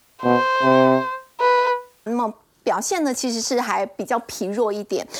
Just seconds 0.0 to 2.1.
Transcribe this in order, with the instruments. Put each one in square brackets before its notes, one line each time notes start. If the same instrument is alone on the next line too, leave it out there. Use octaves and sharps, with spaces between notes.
[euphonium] B2 [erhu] C5
[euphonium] C3
[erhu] B4